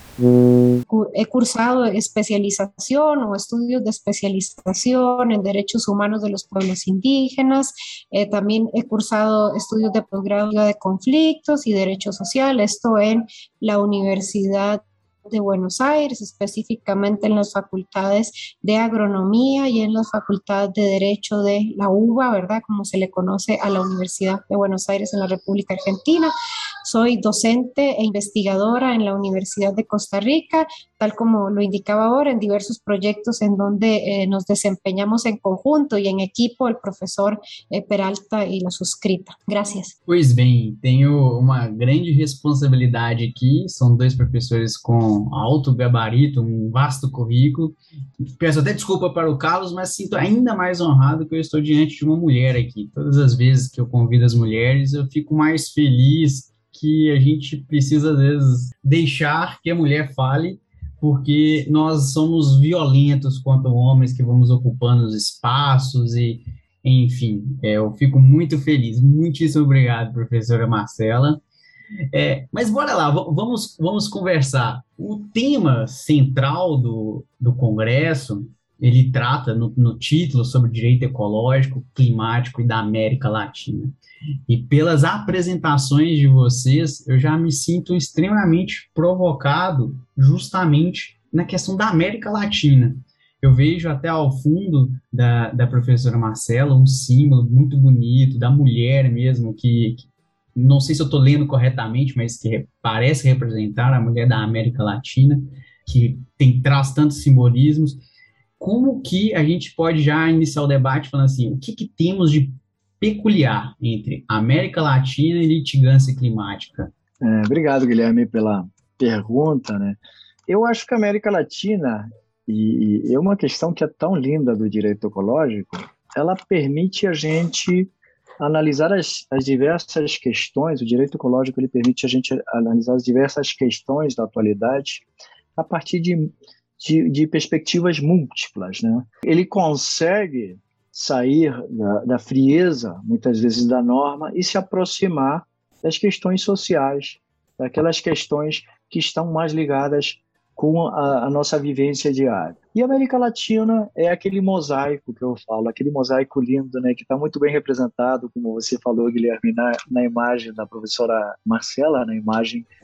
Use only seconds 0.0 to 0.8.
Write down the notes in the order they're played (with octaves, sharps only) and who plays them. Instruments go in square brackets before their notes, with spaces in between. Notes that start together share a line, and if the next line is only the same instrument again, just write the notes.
[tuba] B2